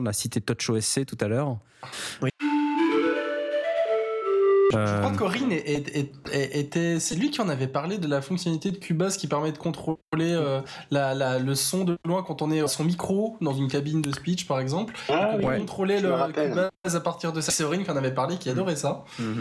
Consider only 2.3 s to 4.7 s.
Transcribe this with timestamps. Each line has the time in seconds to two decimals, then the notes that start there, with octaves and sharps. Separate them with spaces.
2.41 D4
2.77 E4
2.90 A4
3.02 B4
3.14 D5
3.51 D5
3.63 E5
3.76 E5
3.87 A4
4.24 G4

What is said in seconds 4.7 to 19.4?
Je Euh, crois que Corinne était, c'est lui qui en avait parlé de la fonctionnalité de Cubase qui permet de contrôler euh, la, la, la, le son de loin quand on est son micro dans une cabine de speech par exemple. Ah, on peut oui. contrôler le. Cubase à partir de ça. Séverine qui en avait parlé, qui adorait ça.